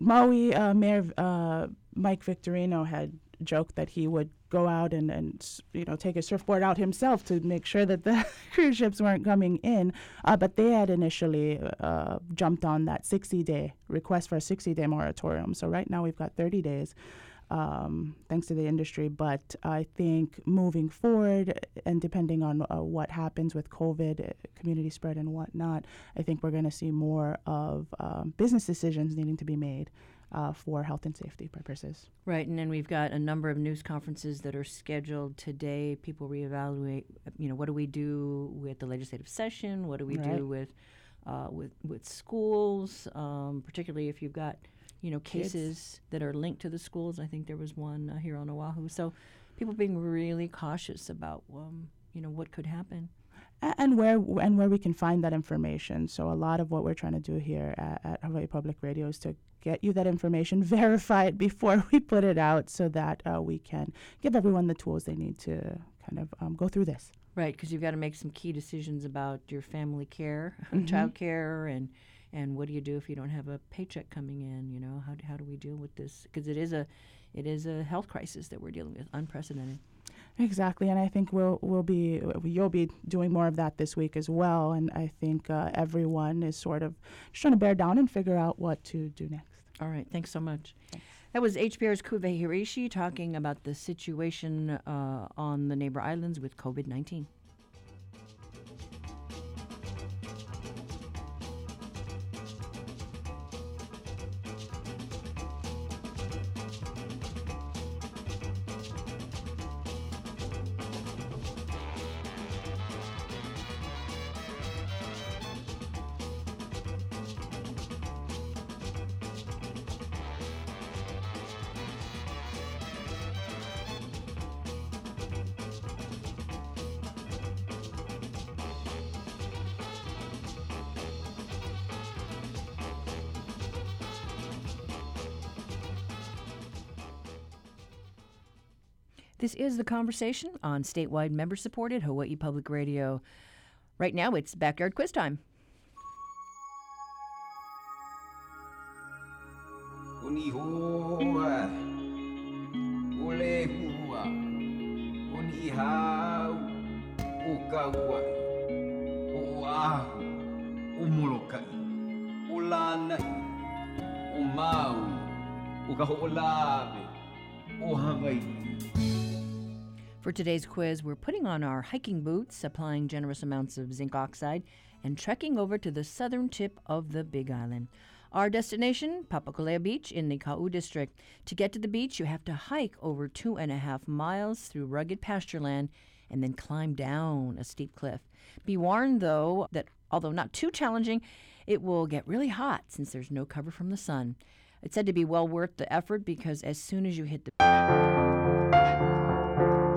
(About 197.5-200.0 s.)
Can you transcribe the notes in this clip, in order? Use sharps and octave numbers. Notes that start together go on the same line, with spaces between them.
F2 G5
D3 F3
F2
D3 F3
D2 F5
D3 F3
D2
D3 F3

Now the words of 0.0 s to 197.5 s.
Maui uh, Mayor uh, Mike Victorino had joked that he would go out and, and you know take a surfboard out himself to make sure that the cruise ships weren't coming in. Uh, but they had initially uh, jumped on that 60 day request for a 60 day moratorium. So right now we've got 30 days. Um, thanks to the industry. But I think moving forward, and depending on uh, what happens with COVID, uh, community spread, and whatnot, I think we're going to see more of um, business decisions needing to be made uh, for health and safety purposes. Right, and then we've got a number of news conferences that are scheduled today. People reevaluate, you know, what do we do with the legislative session? What do we right. do with uh, with with schools, um, particularly if you've got you know cases Kids. that are linked to the schools. I think there was one uh, here on Oahu. So people being really cautious about um, you know what could happen and where and where we can find that information. So a lot of what we're trying to do here at, at, Hawaii Public Radio is to get you that information, verify it before we put it out, so that uh, we can give everyone the tools they need to kind of um, go through this. Right, because you've got to make some key decisions about your family care, mm-hmm. child care, and and what do you do if you don't have a paycheck coming in? You know, how how do we deal with this? Because it is a it is a health crisis that we're dealing with, unprecedented. Exactly, and I think we'll we'll be you'll be doing more of that this week as well. And I think uh, everyone is sort of just trying to bear down and figure out what to do next. All right, thanks so much. Thanks. That was HPR's Ku'uwehi Hiraishi talking about the situation uh, on the neighbor islands with COVID nineteen. is The Conversation on statewide member supported Hawaii Public Radio. Right now, it's backyard quiz time. o ka ho'olawe o Hawaii. For today's quiz, we're putting on our hiking boots, applying generous amounts of zinc oxide, and trekking over to the southern tip of the Big Island. Our destination, Papakolea Beach in the Kau district. To get to the beach, you have to hike over two and a half miles through rugged pasture land and then climb down a steep cliff. Be warned, though, that although not too challenging, it will get really hot since there's no cover from the sun. It's said to be well worth the effort because as soon as you hit the